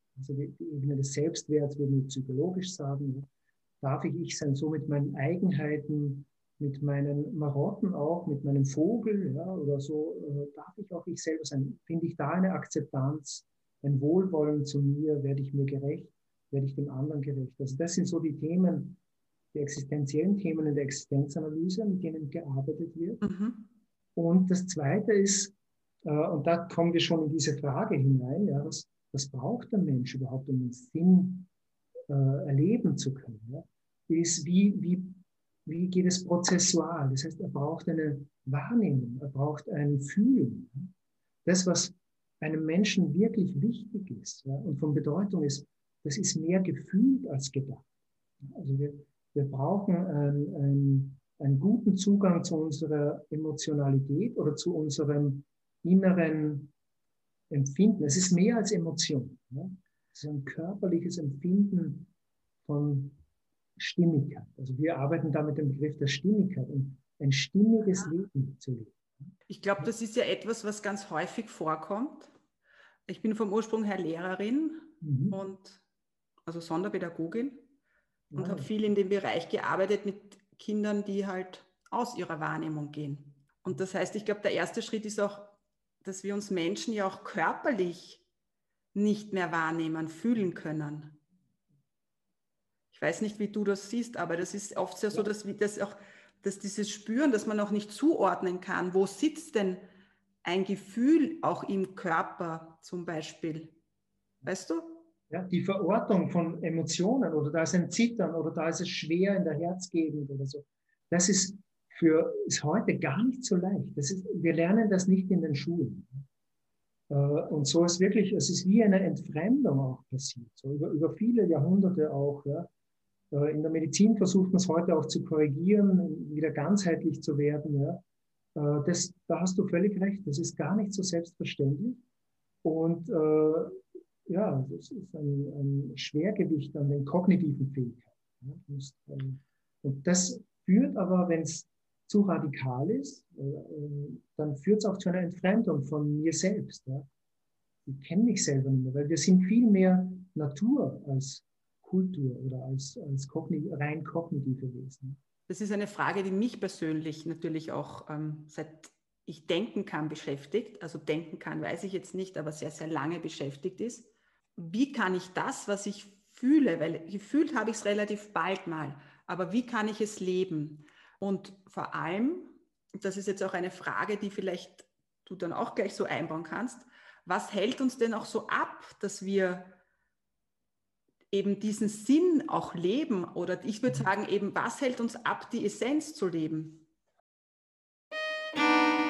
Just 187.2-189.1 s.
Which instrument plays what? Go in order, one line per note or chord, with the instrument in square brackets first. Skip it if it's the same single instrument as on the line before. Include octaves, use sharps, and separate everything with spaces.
[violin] D#5
[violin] B3 D#4 [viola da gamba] D4